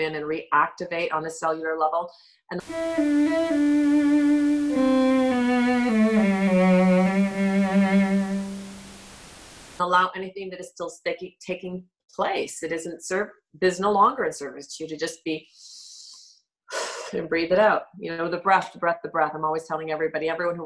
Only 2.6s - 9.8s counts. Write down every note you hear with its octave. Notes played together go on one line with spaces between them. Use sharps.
E4
D4
E4
D4
C4
B3
A3
G3
F#3
G3
G3